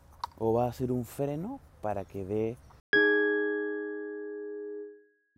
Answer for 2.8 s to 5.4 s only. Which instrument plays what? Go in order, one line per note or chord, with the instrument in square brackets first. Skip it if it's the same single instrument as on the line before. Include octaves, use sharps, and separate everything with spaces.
[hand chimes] D#4 G#4 [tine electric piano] G#6